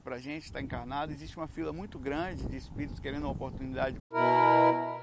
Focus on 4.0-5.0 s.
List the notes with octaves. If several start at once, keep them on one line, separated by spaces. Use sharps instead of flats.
B2 E4 A#4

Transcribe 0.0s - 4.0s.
para a gente estar encarnado. Existe uma fila muito grande de espíritos querendo uma oportunidade